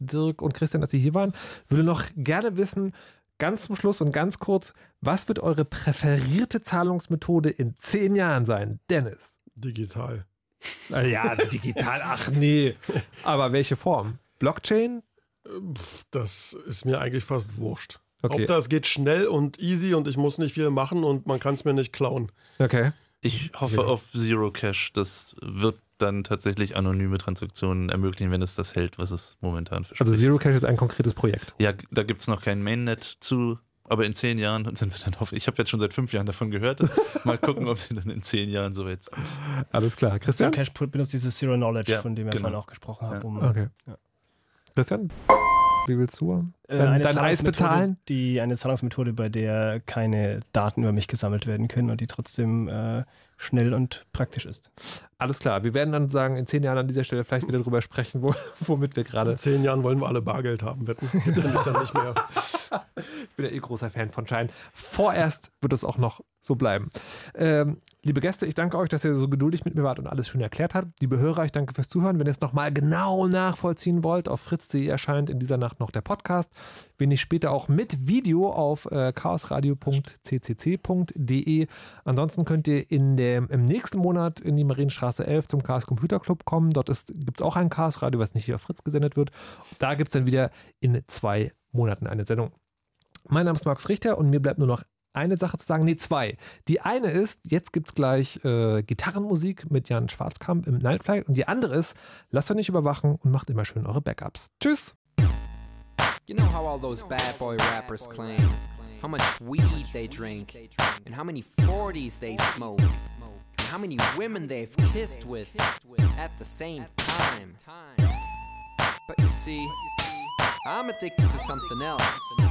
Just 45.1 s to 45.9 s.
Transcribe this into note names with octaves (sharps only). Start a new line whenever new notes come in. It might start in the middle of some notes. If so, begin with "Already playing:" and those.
C6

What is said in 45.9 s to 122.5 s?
wie willst du dein, eine dein Eis Zahlungsmethode, bezahlen? Die, eine Zahlungsmethode, bei der keine Daten über mich gesammelt werden können und die trotzdem äh, schnell und praktisch ist. Alles klar. Wir werden dann sagen, in zehn Jahren an dieser Stelle vielleicht wieder drüber sprechen, wo, womit wir gerade. In zehn Jahren wollen wir alle Bargeld haben, wetten. Gibt es nämlich dann nicht mehr. Ich bin ja eh großer Fan von Schein. Vorerst wird es auch noch so bleiben. Ähm, liebe Gäste, ich danke euch, dass ihr so geduldig mit mir wart und alles schön erklärt habt. Liebe Hörer, ich danke fürs Zuhören. Wenn ihr es nochmal genau nachvollziehen wollt, auf fritz.de erscheint in dieser Nacht noch der Podcast. Wenn ich später auch mit Video auf äh, chaosradio.ccc.de. Ansonsten könnt ihr in dem, im nächsten Monat in die Marienstraße 11 zum Chaos Computer Club kommen. Dort gibt es auch ein Chaos Radio, was nicht hier auf Fritz gesendet wird. Da gibt es dann wieder in zwei Monaten eine Sendung. Mein Name ist Max Richter und mir bleibt nur noch eine Sache zu sagen, nee, zwei. Die eine ist, jetzt gibt es gleich äh, Gitarrenmusik mit Jan Schwarzkamp im Nightfly und die andere ist, lasst euch nicht überwachen und macht immer schön eure Backups. Tschüss! You know how all those bad boy rappers claim how much weed they drink and how many 40s they smoke and how many women they've kissed with at the same time. But you see, I'm addicted to something else.